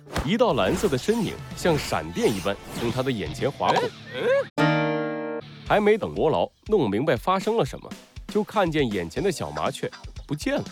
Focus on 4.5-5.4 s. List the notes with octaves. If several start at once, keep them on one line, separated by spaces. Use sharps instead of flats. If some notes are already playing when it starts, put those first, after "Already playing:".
D#3 A#3 D4